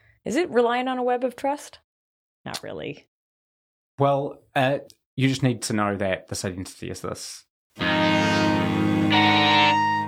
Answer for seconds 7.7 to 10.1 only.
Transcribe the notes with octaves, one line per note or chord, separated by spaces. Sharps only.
F2 G#2 D#3 D#4
D4 F#5 A#5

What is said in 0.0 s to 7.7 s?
is it relying on a web of trust not really well uh, you just need to know that this identity is this